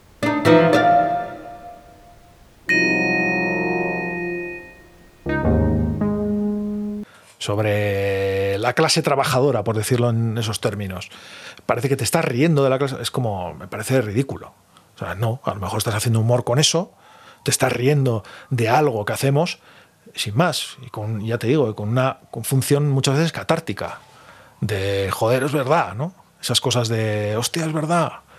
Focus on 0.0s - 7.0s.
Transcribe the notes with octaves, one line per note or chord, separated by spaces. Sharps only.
D4 D#4
E3 F3 D#4
D5 E5 F5
C2 F3 F#3 D#4 A#6 D#7
C#2 D#4
A1 D#2 G#2
G#3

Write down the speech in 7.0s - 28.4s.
sobre la clase trabajadora, por decirlo en esos términos, parece que te estás riendo de la clase, es como, me parece ridículo. O sea, no, a lo mejor estás haciendo humor con eso, te estás riendo de algo que hacemos, sin más, y con, ya te digo, con una con función muchas veces catártica, de joder, es verdad, ¿no? Esas cosas de, hostia, es verdad,